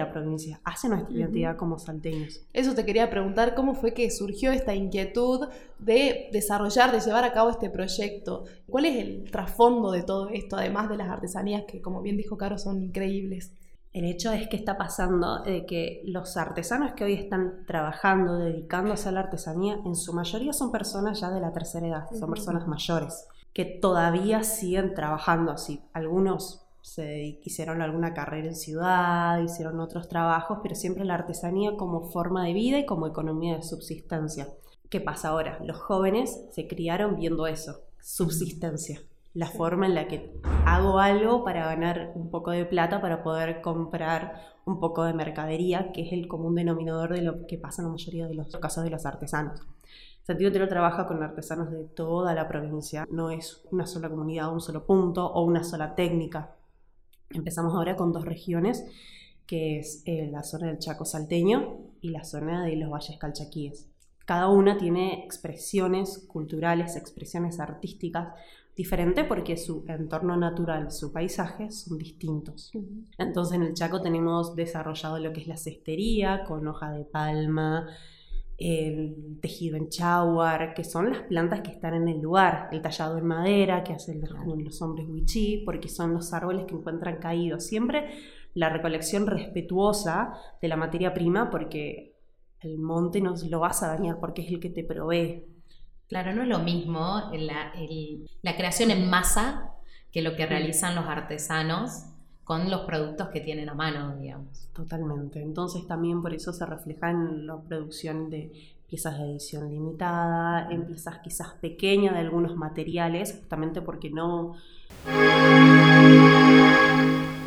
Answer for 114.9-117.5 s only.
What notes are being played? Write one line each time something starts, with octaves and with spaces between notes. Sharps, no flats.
D#3 C4 G#4 C#6 G#6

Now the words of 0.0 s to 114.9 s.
la provincia, hace nuestra identidad como salteños. Eso te quería preguntar, ¿cómo fue que surgió esta inquietud de desarrollar, de llevar a cabo este proyecto? ¿Cuál es el trasfondo de todo esto, además de las artesanías que, como bien dijo Caro, son increíbles? El hecho es que está pasando de que los artesanos que hoy están trabajando, dedicándose a la artesanía, en su mayoría son personas ya de la tercera edad, son personas mayores, que todavía siguen trabajando así. Algunos se hicieron alguna carrera en ciudad, hicieron otros trabajos, pero siempre la artesanía como forma de vida y como economía de subsistencia. ¿Qué pasa ahora? Los jóvenes se criaron viendo eso, subsistencia la forma en la que hago algo para ganar un poco de plata para poder comprar un poco de mercadería, que es el común denominador de lo que pasa en la mayoría de los casos de los artesanos. Sentido Interior trabaja con artesanos de toda la provincia, no es una sola comunidad, un solo punto o una sola técnica. Empezamos ahora con dos regiones, que es eh, la zona del Chaco salteño y la zona de los valles calchaquíes. Cada una tiene expresiones culturales, expresiones artísticas diferentes porque su entorno natural, su paisaje son distintos. Entonces en el Chaco tenemos desarrollado lo que es la cestería con hoja de palma, el tejido en chawar, que son las plantas que están en el lugar, el tallado en madera que hacen los, hombres wichí, porque son los árboles que encuentran caídos. Siempre la recolección respetuosa de la materia prima, porque el monte no lo vas a dañar, porque es el que te provee. Claro, no es lo mismo la, la creación en masa que lo que realizan los artesanos con los productos que tienen a mano, digamos. Totalmente. Entonces también por eso se refleja en la producción de piezas de edición limitada, en piezas quizás pequeñas de algunos materiales, justamente porque no,